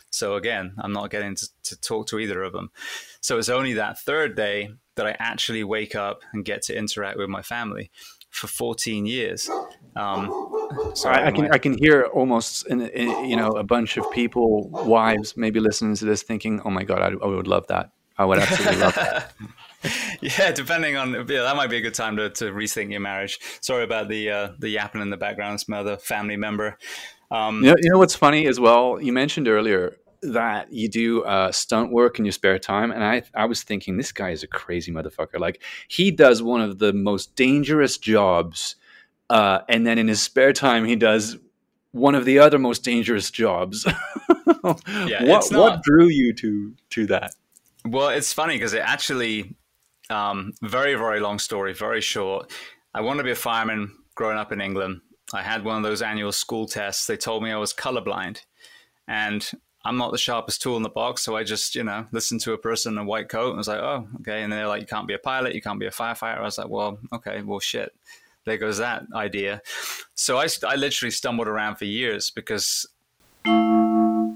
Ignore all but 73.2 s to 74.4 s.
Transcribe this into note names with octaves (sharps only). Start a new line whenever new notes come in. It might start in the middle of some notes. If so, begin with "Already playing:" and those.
A3 E4 F5 C#6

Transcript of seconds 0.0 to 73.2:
So again, I'm not getting to, to talk to either of them. So it's only that third day that I actually wake up and get to interact with my family for 14 years. Um, Sorry, I, I can I can hear almost in, in, you know a bunch of people, wives, maybe listening to this, thinking, "Oh my god, I, I would love that. I would absolutely love that." yeah, depending on yeah, that might be a good time to, to rethink your marriage. Sorry about the uh, the yapping in the background. My other family member. Um, you, know, you know what's funny as well? You mentioned earlier that you do uh, stunt work in your spare time, and I I was thinking this guy is a crazy motherfucker. Like he does one of the most dangerous jobs, uh, and then in his spare time he does one of the other most dangerous jobs. yeah, what what drew you to to that? Well, it's funny because it actually um, very very long story, very short. I wanted to be a fireman growing up in England. I had one of those annual school tests. They told me I was colorblind. And I'm not the sharpest tool in the box, so I just, you know, listened to a person in a white coat and was like, oh, okay. And they're like, you can't be a pilot, you can't be a firefighter. I was like, well, okay, well, shit. There goes that idea. So I, I literally stumbled around for years because